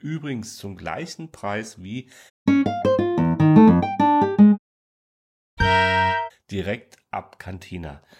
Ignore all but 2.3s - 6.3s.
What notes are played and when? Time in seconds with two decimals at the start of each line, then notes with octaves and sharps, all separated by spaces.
2.47 C#4
2.66 F5
2.85 C5
2.99 F4
3.18 E2
3.40 D#3
3.56 A3
3.67 F2
3.82 G5
4.00 D4
4.21 G4
4.38 G#3
5.60 F#2 A#4 E5 A#5 G6